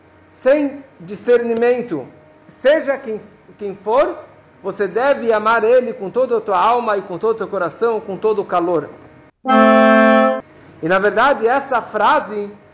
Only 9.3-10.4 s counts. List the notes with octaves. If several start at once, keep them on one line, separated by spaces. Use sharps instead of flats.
A3 C4